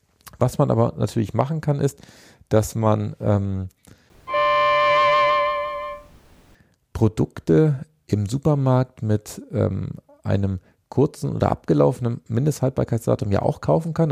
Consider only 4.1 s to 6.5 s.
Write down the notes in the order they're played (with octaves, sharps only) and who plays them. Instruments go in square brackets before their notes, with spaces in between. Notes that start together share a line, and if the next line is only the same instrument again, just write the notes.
[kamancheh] D5 C6